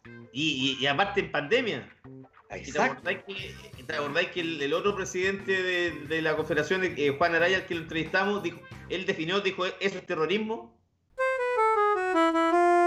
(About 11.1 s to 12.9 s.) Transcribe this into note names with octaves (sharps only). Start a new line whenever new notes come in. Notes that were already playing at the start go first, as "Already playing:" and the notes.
C5
B4
A4
G#4
F#4
E4
E4
F4